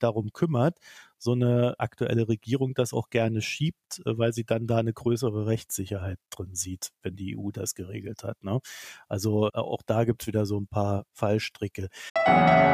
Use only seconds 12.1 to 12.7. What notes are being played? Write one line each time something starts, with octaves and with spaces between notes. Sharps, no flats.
E5
F#1 E2 C#3 F#5
E5